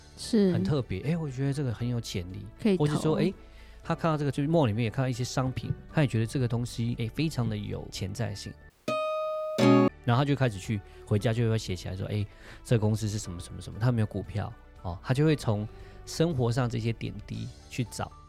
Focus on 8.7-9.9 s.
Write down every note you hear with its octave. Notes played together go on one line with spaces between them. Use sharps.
D#5
B2 G#3 C#4 C#5